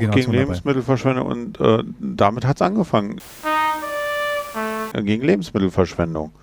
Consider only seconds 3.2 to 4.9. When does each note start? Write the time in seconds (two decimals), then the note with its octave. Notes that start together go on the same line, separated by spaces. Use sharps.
3.44 D#4
3.83 D5
4.55 A3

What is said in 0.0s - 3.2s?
gegen Generation dabei. Lebensmittelverschwendung und äh, damit hat es angefangen,